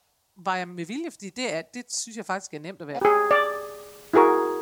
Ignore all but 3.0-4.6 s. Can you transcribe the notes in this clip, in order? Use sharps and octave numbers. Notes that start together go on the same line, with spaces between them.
G4 G#4
D5
E4 F#4 G#4 A#4 C#6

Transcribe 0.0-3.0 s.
var jeg med vilje, fordi det, er, det synes jeg faktisk er nemt at være